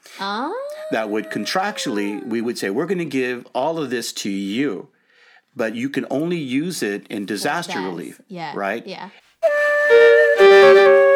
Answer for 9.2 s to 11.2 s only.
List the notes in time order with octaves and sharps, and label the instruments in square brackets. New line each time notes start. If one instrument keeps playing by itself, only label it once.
[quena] E5
D5
[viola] A#4
[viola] G4 [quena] D5
[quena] D5
C#5
D5
C#5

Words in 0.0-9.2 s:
Oh. that would contractually we would say we're going to give all of this to you but you can only use it in disaster relief Yeah, right yeah.